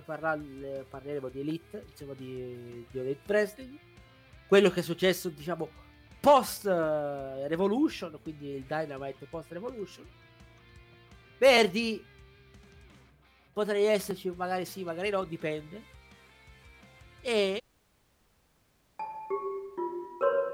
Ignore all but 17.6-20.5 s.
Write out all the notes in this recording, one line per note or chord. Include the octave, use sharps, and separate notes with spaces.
A5
G4
F4
A#4 B4 C#5 C6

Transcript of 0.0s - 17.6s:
parla- parleremo di Elite, diciamo di, di Elite Wrestling. Quello che è successo, diciamo, post eh, Revolution, quindi il Dynamite post Revolution. Verdi potrei esserci, magari sì, magari no, dipende. E,